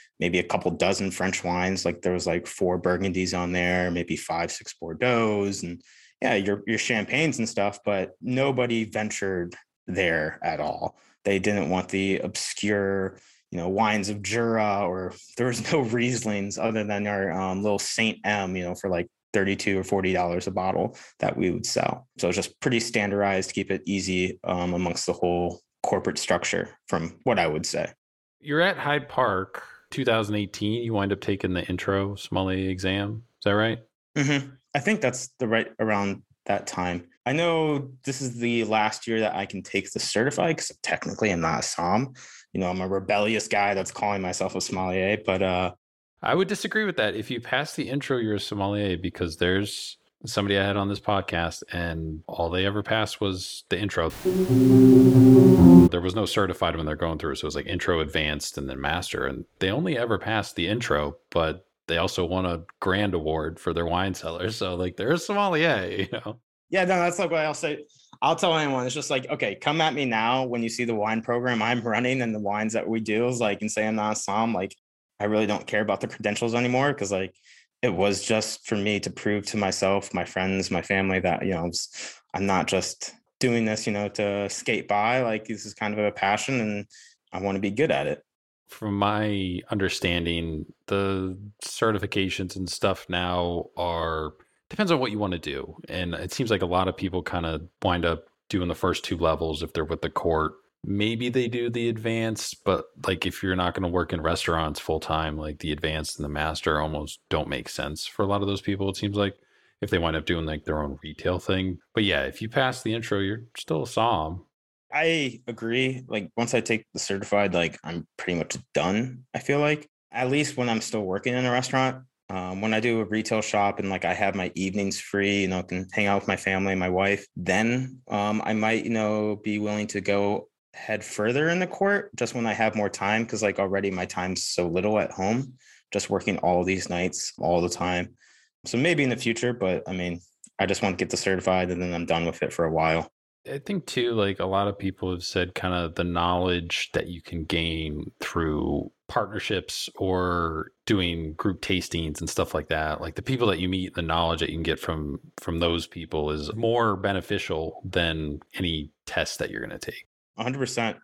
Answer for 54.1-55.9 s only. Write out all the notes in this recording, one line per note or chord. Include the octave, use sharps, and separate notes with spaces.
F#3
C3
C3
F#3
C3
F#3
F2